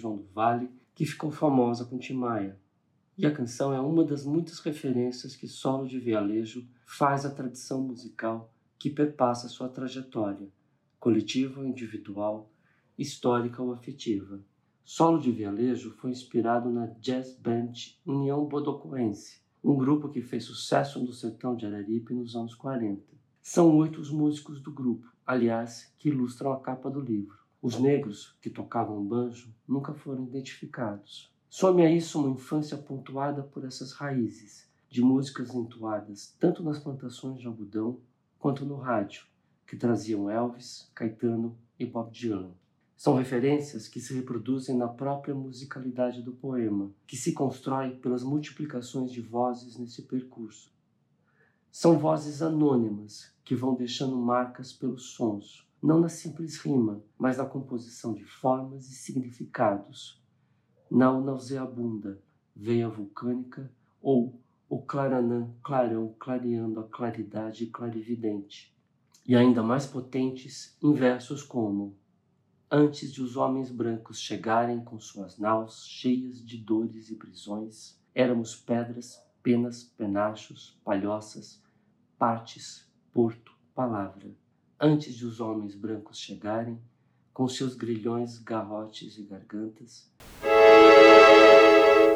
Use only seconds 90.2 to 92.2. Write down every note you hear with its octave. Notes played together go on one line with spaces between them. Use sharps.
E4 G#4 A4 C#5 E5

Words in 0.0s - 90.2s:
João do Vale, que ficou famosa com Timaya. E a canção é uma das muitas referências que Solo de Vialejo faz à tradição musical que perpassa sua trajetória, coletiva ou individual, histórica ou afetiva. Solo de Vialejo foi inspirado na jazz band União Bodocoense, um grupo que fez sucesso no sertão de Araripe nos anos 40. São oito os músicos do grupo, aliás, que ilustram a capa do livro. Os negros que tocavam banjo nunca foram identificados. Some a isso uma infância pontuada por essas raízes, de músicas entoadas tanto nas plantações de algodão quanto no rádio, que traziam Elvis, Caetano e Bob Dylan. São referências que se reproduzem na própria musicalidade do poema, que se constrói pelas multiplicações de vozes nesse percurso. São vozes anônimas que vão deixando marcas pelos sons, não na simples rima, mas na composição de formas e significados, Nau nauseabunda, veia vulcânica, ou o claranã, clarão clareando a claridade clarividente. E ainda mais potentes em versos como Antes de os homens brancos chegarem com suas naus cheias de dores e prisões, éramos pedras penas, penachos, palhoças, partes, porto, palavra. Antes de os homens brancos chegarem, com seus grilhões, garrotes e gargantas,